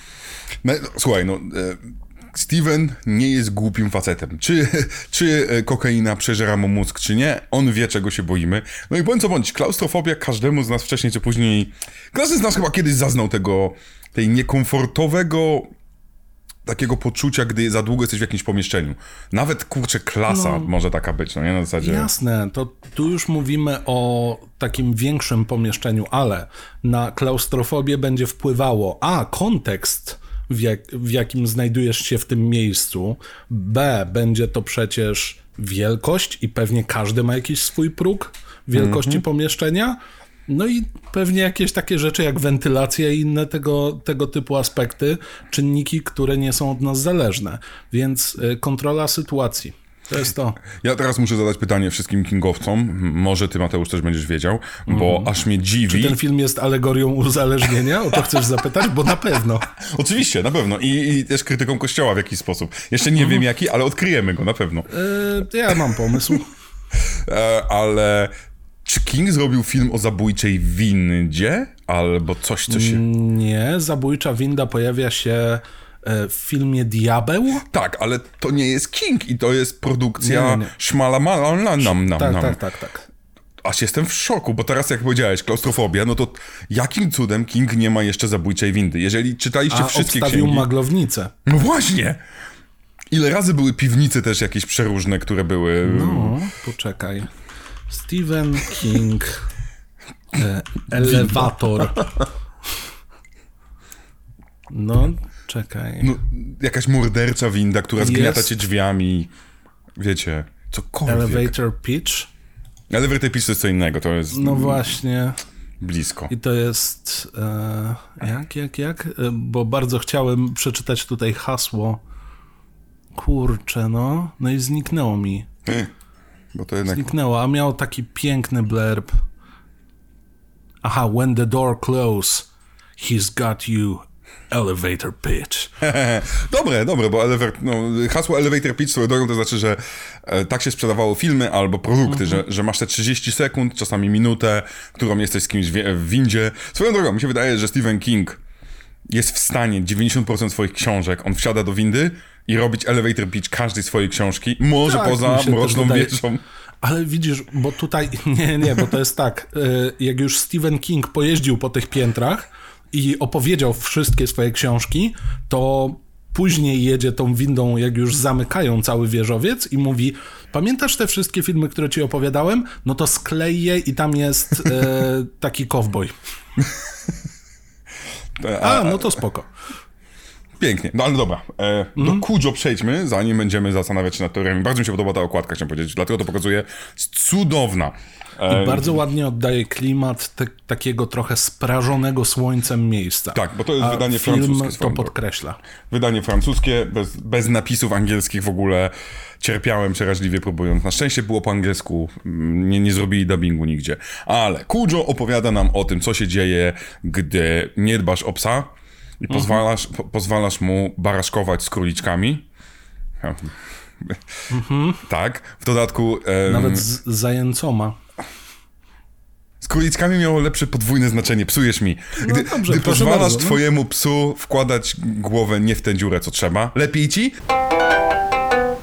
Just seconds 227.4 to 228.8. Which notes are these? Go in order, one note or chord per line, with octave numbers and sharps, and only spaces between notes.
C4
E3
F#5
G3 G5
G3
C4
B3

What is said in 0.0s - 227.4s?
No, słuchaj, no. E, Steven nie jest głupim facetem. Czy, czy e, kokaina przeżera mu mózg, czy nie, on wie, czego się boimy. No i bądź co bądź, klaustrofobia każdemu z nas wcześniej czy później. Każdy z nas chyba kiedyś zaznał tego, tej niekomfortowego takiego poczucia, gdy za długo jesteś w jakimś pomieszczeniu. Nawet kurczę klasa może taka być, no nie na zasadzie. Jasne, to tu już mówimy o takim większym pomieszczeniu, ale na klaustrofobię będzie wpływało A. kontekst, w, jak, w jakim znajdujesz się w tym miejscu, B. będzie to przecież wielkość i pewnie każdy ma jakiś swój próg wielkości pomieszczenia. No i pewnie jakieś takie rzeczy jak wentylacja i inne tego, tego typu aspekty, czynniki, które nie są od nas zależne. Więc y, kontrola sytuacji. To jest to. Ja teraz muszę zadać pytanie wszystkim kingowcom. Może ty, Mateusz, też będziesz wiedział, bo aż mnie dziwi. Ten film jest alegorią uzależnienia? O to chcesz zapytać? Bo na pewno. Oczywiście, na pewno. I, I też krytyką kościoła w jakiś sposób. Jeszcze nie wiem jaki, ale odkryjemy go na pewno. E, ja mam pomysł. E, ale czy King zrobił film o zabójczej windzie? Albo coś, co się... Nie, zabójcza winda pojawia się e, w filmie Diabeł. Tak, ale to nie jest King i to jest produkcja Nie, nie, nie. szmala nam, nam, nam, Tak, nam. tak, tak, tak. Aż jestem w szoku, bo teraz jak powiedziałeś, klaustrofobia, no to jakim cudem King nie ma jeszcze zabójczej windy? Jeżeli czytaliście A wszystkie obstawił księgi... maglownicę. No właśnie! Ile razy były piwnice też jakieś przeróżne, które były... No, poczekaj. Stephen King. E, elewator. No, czekaj. No, jakaś mordercza winda, która zgniata Jest. cię drzwiami. Wiecie, cokolwiek. Elevator pitch. Elevator pitch to jest co innego, to jest No właśnie. blisko. I to jest. E, jak, jak, jak? E, bo bardzo chciałem przeczytać tutaj hasło. Kurczę, no. No i zniknęło mi. Bo to jednak... Zniknęło, a miał taki piękny blurb. Aha, when the door close, he's got you elevator pitch. dobre, dobre, bo elevator, no, hasło elevator pitch swoją drogą to znaczy, że e, tak się sprzedawało filmy albo produkty, że, że masz te 30 sekund, czasami minutę, którą jesteś z kimś w, w windzie. Swoją drogą, mi się wydaje, że Stephen King jest w stanie 90% swoich książek, on wsiada do windy i robić elevator pitch każdej swojej książki, może Tak, poza Mroczną Wieżą. Ale widzisz, bo tutaj, nie, nie, bo to jest tak, y, jak już Stephen King pojeździł po tych piętrach i opowiedział wszystkie swoje książki, to później jedzie tą windą, jak już zamykają cały wieżowiec i mówi, pamiętasz te wszystkie filmy, które ci opowiadałem? No to sklej je i tam jest e, taki cowboy. A, no to spoko. Pięknie, no ale dobra. E, Mhm. Do Kujo przejdźmy, zanim będziemy zastanawiać się nad teoriami. Bardzo mi się podoba ta okładka, chciałem powiedzieć, dlatego to pokazuje. Cudowna. E, Bardzo ładnie oddaje klimat te, takiego trochę sprażonego słońcem miejsca. Tak, bo to jest A wydanie film francuskie to podkreśla. Wydanie francuskie, bez, bez napisów angielskich w ogóle. Cierpiałem przeraźliwie próbując. Na szczęście było po angielsku, mm, nie, nie zrobili dubbingu nigdzie. Ale Kujo opowiada nam o tym, co się dzieje, gdy nie dbasz o psa i pozwalasz, po, pozwalasz mu baraszkować z króliczkami. Tak, w dodatku em, Nawet z zajęcoma. Z króliczkami miało lepsze podwójne znaczenie, psujesz mi. Gdy, No dobrze, gdy pozwalasz bardzo, no. twojemu psu wkładać głowę nie w tę dziurę, co trzeba, lepiej ci?